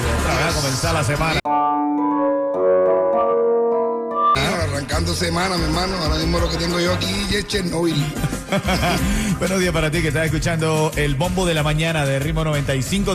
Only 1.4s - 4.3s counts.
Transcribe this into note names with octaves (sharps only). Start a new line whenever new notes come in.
D3
B4
C#5
F#2
E3
A#3
E4
D5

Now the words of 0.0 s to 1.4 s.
otra vez a comenzar la semana.